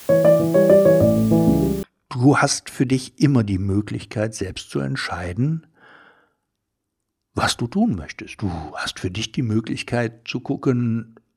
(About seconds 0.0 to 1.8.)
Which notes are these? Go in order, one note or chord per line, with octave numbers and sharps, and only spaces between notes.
E3 C#5
E3 D5
E3
G3 C#5
G3 D5
E3 C#5
A1 D5
A2
E3
C#2
G3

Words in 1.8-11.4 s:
du hast für dich immer die Möglichkeit, selbst zu entscheiden, was du tun möchtest. Du hast für dich die Möglichkeit zu gucken,